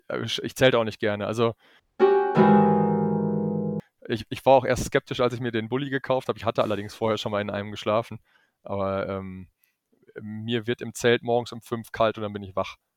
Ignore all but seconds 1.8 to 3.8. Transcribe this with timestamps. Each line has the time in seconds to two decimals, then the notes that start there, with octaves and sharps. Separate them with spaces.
1.99 C#4 F#4 G4
2.35 G#2 D#3 E3 G#3 E4 F#4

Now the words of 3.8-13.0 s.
ich, ich war auch erst skeptisch, als ich mir den Bulli gekauft habe. Ich hatte allerdings vorher schon mal in einem geschlafen. Aber ähm, mir wird im Zelt morgens um fünf kalt und dann bin ich wach.